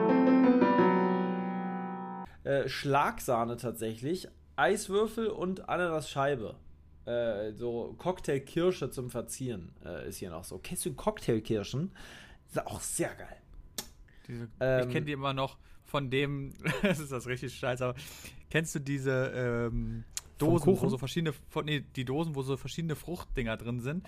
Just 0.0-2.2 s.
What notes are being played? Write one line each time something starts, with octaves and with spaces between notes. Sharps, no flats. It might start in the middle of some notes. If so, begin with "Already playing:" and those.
Already playing: E3 F#3 G3 A3
C4
C4
B3
G3
F#3